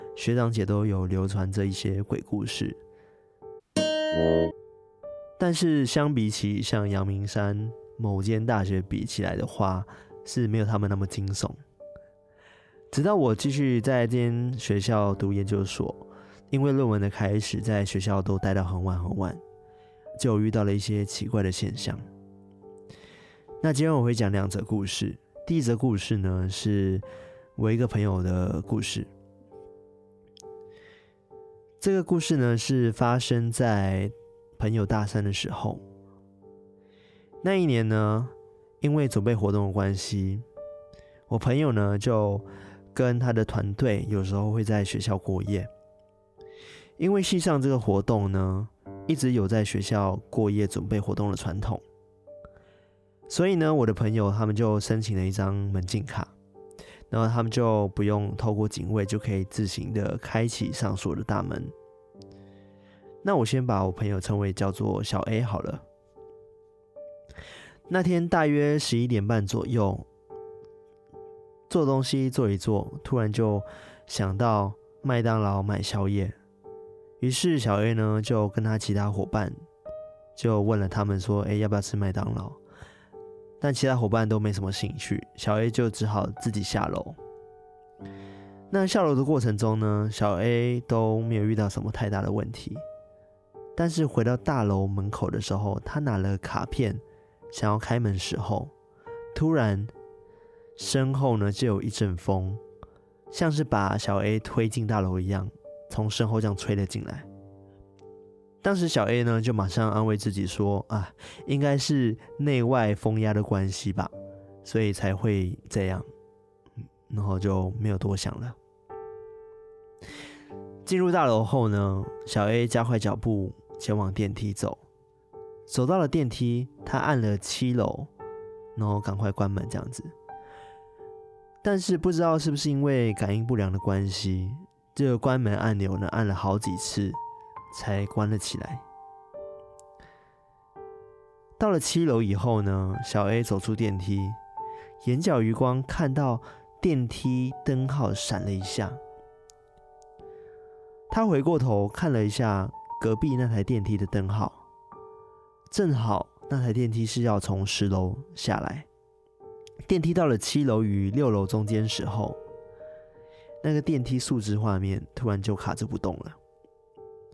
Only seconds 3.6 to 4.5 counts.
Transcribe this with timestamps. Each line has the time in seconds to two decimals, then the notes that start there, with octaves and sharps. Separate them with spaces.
3.76 D#4
4.13 E2